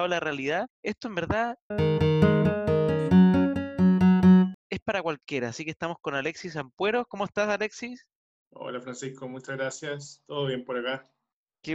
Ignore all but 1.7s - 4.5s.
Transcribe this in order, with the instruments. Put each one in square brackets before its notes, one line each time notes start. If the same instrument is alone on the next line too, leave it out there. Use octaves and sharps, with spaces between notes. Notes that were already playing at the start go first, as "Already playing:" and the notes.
Already playing: [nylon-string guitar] G#3
D#3
D#3
G#3
G#3
D#3
C#4
F#3
C#4
C#4
F#3
F#3
F#3